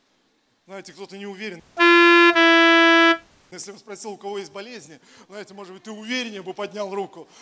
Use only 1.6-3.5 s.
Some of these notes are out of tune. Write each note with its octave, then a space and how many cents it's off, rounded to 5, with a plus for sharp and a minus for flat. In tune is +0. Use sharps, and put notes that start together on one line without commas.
F4 -30
E4 +15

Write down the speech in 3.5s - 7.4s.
Если бы спросил, у кого есть болезни, знаете, может быть, ты увереннее бы поднял руку.